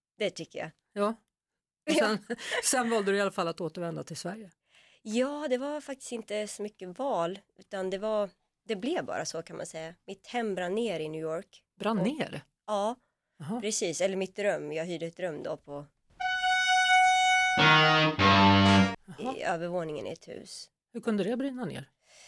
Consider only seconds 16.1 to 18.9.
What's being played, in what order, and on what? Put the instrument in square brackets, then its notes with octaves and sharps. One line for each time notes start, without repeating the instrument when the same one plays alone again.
[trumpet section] F#5
[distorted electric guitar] D#3
G2
[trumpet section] A#3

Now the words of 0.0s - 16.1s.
det tycker jag. Ja. Och sen, ja. sen valde du i alla fall att återvända till Sverige. Ja, det var faktiskt inte så mycket val utan det var, det blev bara så kan man säga. Mitt hem brann ner i New York. Brann ner? Ja, Aha. precis. Eller mitt rum. Jag hyrde ett rum då på